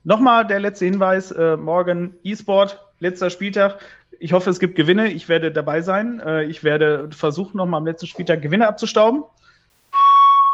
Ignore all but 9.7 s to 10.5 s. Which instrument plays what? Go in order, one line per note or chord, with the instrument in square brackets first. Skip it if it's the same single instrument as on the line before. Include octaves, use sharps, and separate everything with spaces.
[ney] C#6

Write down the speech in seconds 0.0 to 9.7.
Nochmal der letzte Hinweis: äh, morgen E-Sport, letzter Spieltag. Ich hoffe, es gibt Gewinne. Ich werde dabei sein. Äh, ich werde versuchen, nochmal am letzten Spieltag Gewinne abzustauben.